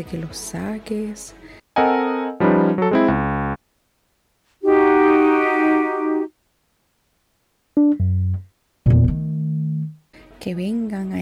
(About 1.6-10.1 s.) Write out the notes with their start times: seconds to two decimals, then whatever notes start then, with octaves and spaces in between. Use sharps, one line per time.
1.76 C4 A4 A#4 D#5 F#5 G#5
2.40 F3 G3 C#4 D#4 B4
2.78 F#3 A4
2.91 G#3 C4 E4
3.08 C#2
4.63 D#4 F#4 G4
7.77 D4
8.00 F#2
8.86 E2 A#2
9.04 D#3 A3